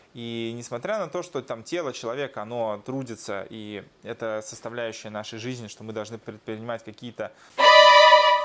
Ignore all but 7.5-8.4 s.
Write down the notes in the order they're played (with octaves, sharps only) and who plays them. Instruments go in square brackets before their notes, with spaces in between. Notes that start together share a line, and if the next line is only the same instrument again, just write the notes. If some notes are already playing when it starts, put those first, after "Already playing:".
[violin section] D5 D#5 B5